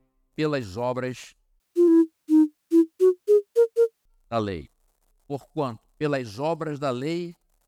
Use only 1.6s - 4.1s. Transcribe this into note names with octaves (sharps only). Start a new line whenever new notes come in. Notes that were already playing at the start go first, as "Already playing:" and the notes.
F4
E4
D#4
E4
F#4
G#4
A#4
A#4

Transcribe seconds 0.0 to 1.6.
pelas obras